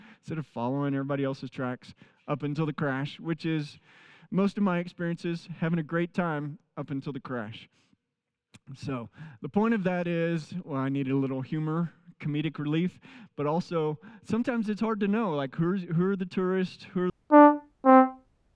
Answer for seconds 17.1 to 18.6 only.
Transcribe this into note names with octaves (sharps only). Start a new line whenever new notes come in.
D4
C4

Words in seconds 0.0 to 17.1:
Instead of following everybody else's tracks up until the crash, which is most of my experiences having a great time up until the crash. So, the point of that is well, I needed a little humor, comedic relief, but also sometimes it's hard to know like who's, who are the tourists, who are